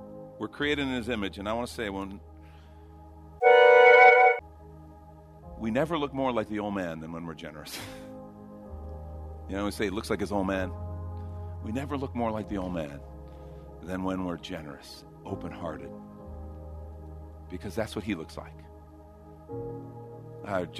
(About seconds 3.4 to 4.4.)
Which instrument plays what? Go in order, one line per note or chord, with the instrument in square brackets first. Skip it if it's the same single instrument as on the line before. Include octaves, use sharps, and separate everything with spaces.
[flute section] A#4 B4 D5 F#5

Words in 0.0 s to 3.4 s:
we're created in His image, and I want to say when